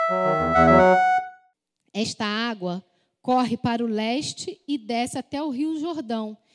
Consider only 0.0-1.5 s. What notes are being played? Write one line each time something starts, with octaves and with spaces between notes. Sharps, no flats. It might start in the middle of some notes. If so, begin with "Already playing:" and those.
Already playing: E5
F#3
D#3
E2
E2 F#5
F#3 E5
F#5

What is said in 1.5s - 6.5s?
Esta água corre para o leste e desce até o rio Jordão